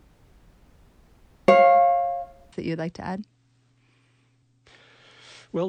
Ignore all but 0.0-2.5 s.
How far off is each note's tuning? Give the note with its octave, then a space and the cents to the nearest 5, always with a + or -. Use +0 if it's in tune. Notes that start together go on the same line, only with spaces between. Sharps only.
C#5 -30 F5 +0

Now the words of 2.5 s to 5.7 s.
that you'd like to add? Well,